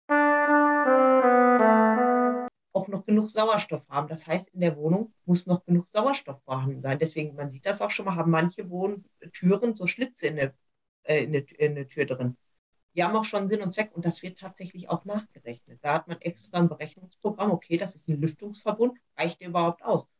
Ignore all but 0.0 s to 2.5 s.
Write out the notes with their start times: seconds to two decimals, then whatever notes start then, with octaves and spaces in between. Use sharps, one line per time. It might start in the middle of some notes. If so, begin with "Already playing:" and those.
0.10 D4
0.48 D4
0.85 C4
1.22 B3
1.59 A3
1.96 B3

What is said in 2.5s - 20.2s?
auch noch genug Sauerstoff haben. Das heißt, in der Wohnung muss noch genug Sauerstoff vorhanden sein. Deswegen, man sieht das auch schon mal, haben manche Wohntüren so Schlitze in der, äh, in, der, in der Tür drin. Die haben auch schon Sinn und Zweck und das wird tatsächlich auch nachgerechnet. Da hat man extra ein Berechnungsprogramm, okay, das ist ein Lüftungsverbund, reicht der überhaupt aus?